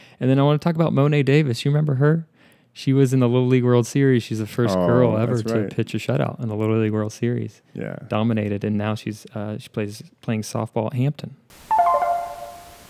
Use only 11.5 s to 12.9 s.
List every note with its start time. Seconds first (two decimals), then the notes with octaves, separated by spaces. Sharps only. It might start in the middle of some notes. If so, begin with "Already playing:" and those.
11.71 A5
11.79 F5
11.86 C6
11.94 D5
12.02 F5